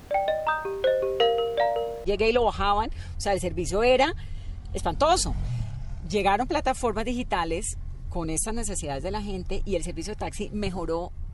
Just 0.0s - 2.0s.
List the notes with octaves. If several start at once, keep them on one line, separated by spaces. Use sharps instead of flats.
D5 G5
D#5
A#5 D#6 G6
G4
C5 D#5
G4
A#4 F5
A#4
D5 F5 A#5
A#4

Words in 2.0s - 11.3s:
llegué y lo bajaban, o sea, el servicio era espantoso. Llegaron plataformas digitales con estas necesidades de la gente y el servicio de taxi mejoró